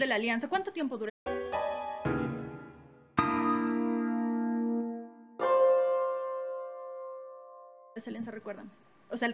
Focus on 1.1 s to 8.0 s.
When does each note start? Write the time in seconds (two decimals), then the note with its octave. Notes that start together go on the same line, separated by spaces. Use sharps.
1.26 B3 G4 C#5
1.52 D5 D#5 G#5 A5 B5
2.05 D#2 C#3 E3 B3
3.18 A#3 D4 E4 D#6
5.39 C5 D5 F5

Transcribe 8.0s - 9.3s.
esa alianza, recuerdan? O sea, el